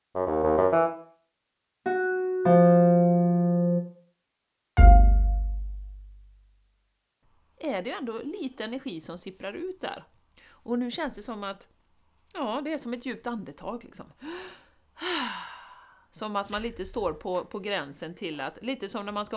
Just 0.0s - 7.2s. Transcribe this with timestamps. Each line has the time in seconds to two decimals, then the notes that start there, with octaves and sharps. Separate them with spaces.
0.15 F#2
0.27 D#2
0.43 D#2
0.57 F#2
0.72 E3
1.86 F#4
2.45 F3
4.77 G1 D2 F5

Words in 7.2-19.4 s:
är det ju ändå lite energi som sipprar ut där. Och nu känns det som att, ja, det är som ett djupt andetag liksom. Som att man lite står på, på gränsen till att, lite som när man ska